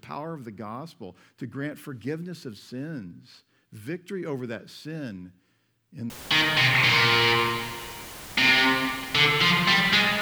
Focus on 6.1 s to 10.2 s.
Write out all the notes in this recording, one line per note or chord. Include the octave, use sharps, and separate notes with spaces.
D#3
C3
A#2
C3
D3
F3
G3
G#3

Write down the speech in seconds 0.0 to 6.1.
power of the gospel, to grant forgiveness of sins, victory over that sin, in